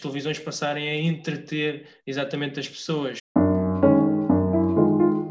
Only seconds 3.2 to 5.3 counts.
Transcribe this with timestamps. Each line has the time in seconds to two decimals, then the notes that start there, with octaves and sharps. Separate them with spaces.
3.36 F#2 D4
3.83 D#3 G#3 C#4
4.29 F#2 D4
4.53 E4
4.76 D#3 G#3 F4
4.99 F4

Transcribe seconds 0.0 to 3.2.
televisões passarem a entreter exatamente as pessoas.